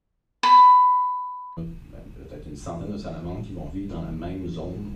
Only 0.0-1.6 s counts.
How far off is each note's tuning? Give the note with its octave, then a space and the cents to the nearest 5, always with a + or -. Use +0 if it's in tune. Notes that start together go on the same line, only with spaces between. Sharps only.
B5 +15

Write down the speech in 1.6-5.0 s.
ben, peut-être une centaine de salamandres qui vont vivre dans la même zone